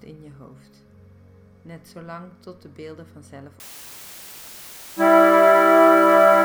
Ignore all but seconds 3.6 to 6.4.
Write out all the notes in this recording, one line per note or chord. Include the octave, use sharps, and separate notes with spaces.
G3 E4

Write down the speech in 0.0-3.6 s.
in je hoofd. Net zolang tot de beelden vanzelf